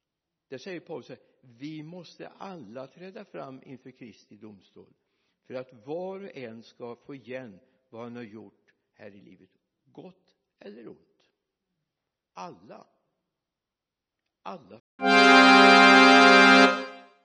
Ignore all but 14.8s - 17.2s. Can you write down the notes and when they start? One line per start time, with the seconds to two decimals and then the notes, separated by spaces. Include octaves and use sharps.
15.01 G3 C4 G#4 C5 F5 G5